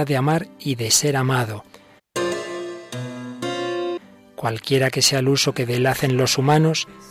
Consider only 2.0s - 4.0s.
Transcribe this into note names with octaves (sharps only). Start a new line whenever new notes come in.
F#2 F4 G#4 C5 D5
E5
B2
C#4 F4 C5